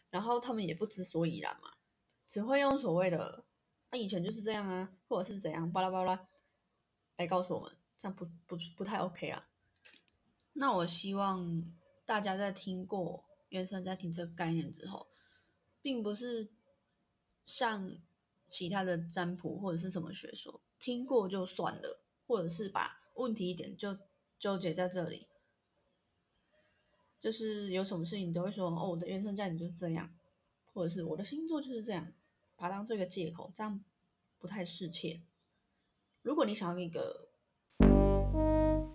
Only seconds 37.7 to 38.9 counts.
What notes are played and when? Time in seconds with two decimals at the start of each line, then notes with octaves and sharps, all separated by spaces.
37.80 G1 G3
38.34 D#4